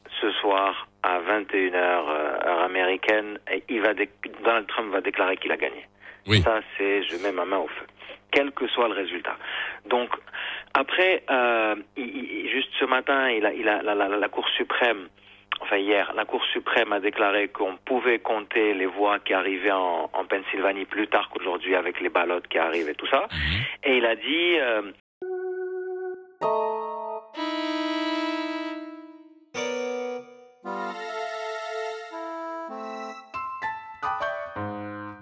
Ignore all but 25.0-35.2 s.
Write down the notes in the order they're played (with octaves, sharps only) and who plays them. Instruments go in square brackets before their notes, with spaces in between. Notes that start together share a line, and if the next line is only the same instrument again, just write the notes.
[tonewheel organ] F#4
[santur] A3 D#5 A#5
[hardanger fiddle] D#4 E4
[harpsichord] B3 A#4 C#5 D5
[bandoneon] G3 B3 F4 [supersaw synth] A4 F5 A#6
[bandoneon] E5
E4
[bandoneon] A3 C4 [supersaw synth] E6 B6
[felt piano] C6 E6 E7
A5 A6 B6
G5 A5 B5 D6 D#6 F#6
D5 E5 C#6 G6
G#2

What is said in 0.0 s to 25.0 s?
ce soir à 21h heure américaine, il va Donald Trump va déclarer qu'il a gagné. Oui. Ça, c'est je mets ma main au feu, quel que soit le résultat. Donc après, euh, il- il- juste ce matin, il a, il a la, la, la Cour suprême, enfin hier, la Cour suprême a déclaré qu'on pouvait compter les voix qui arrivaient en, en Pennsylvanie plus tard qu'aujourd'hui avec les ballottes qui arrivent et tout ça. Et il a dit, euh,